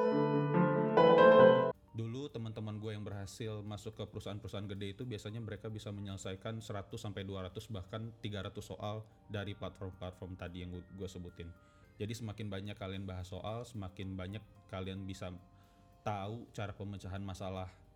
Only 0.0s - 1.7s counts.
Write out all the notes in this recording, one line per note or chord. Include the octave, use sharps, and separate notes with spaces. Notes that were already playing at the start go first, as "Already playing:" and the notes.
Already playing: A3 B4
D3
D3
F3
A3
E3 B4
B4
A3 C5
C5
C3 B4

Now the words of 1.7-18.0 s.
Dulu teman-teman gue yang berhasil masuk ke perusahaan-perusahaan gede itu biasanya mereka bisa menyelesaikan 100 sampai 200 bahkan 300 soal dari platform-platform tadi yang gue sebutin. Jadi semakin banyak kalian bahas soal, semakin banyak kalian bisa tahu cara pemecahan masalah